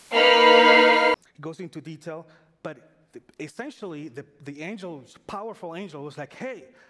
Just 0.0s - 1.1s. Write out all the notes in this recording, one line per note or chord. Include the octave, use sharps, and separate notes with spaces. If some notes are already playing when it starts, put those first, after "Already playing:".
A#3 D#4 B4 B5 F6 C7